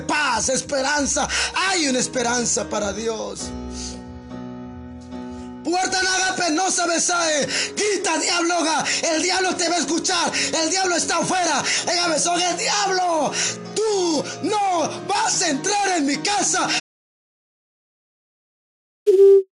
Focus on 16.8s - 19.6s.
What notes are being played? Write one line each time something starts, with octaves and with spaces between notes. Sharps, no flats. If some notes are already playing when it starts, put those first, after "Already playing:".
G#4
F#4
G4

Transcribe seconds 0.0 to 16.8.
paz, esperanza. Hay una esperanza para Dios. Puerta agape no se besae. Grita diablo, el diablo te va a escuchar. El diablo está afuera. el diablo. Tú no vas a entrar en mi casa.